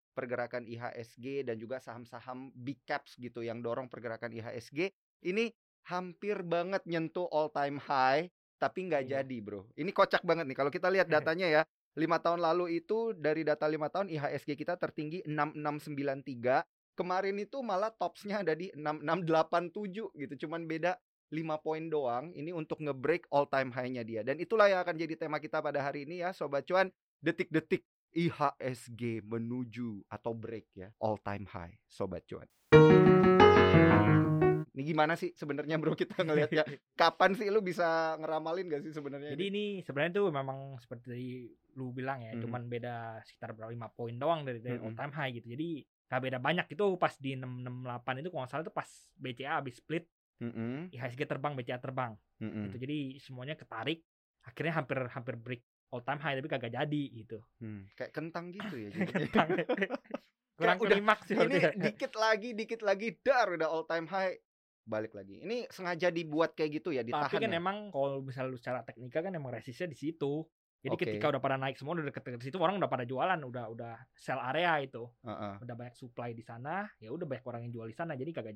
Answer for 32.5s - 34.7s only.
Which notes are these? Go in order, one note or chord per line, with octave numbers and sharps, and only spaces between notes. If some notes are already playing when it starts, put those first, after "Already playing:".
D#3 A#4
F#3
F#3
F#3
F#2 G#4
F#2
E3
G#2
D#3
D#3
F#4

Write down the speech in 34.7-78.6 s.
Ini gimana sih sebenarnya bro kita ngelihatnya? Kapan sih lu bisa ngeramalin gak sih sebenarnya? Jadi ini sebenarnya tuh memang seperti lu bilang ya, Mhm. cuman beda sekitar berapa lima poin doang dari, dari all Mhm. time high gitu. Jadi gak beda banyak itu pas di 668 itu kalau nggak salah itu pas BCA habis split Mm-mm, IHSG terbang BCA terbang mm-mm. gitu. Jadi semuanya ketarik akhirnya hampir hampir break all time high tapi kagak jadi gitu. Hmm, kayak kentang gitu ya. Kentang. Kurang udah- klimaks sih ini ya. dikit lagi dikit lagi dar udah all time high balik lagi ini sengaja dibuat kayak gitu ya ditahan Tapi kan ya? emang kalau misalnya lu secara teknikal kan emang resistnya di situ. Jadi Oke. ketika udah pada naik semua udah deket-deket situ orang udah pada jualan, udah udah sell area itu. Heeh. udah banyak supply di sana, ya udah banyak orang yang jual di sana, jadi kagak